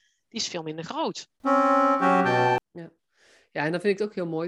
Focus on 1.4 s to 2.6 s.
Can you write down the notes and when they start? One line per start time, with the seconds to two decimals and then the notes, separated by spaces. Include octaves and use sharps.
1.45 C4 C#4
2.01 F#3 C#4 F#4 G4
2.25 B2 G5 A5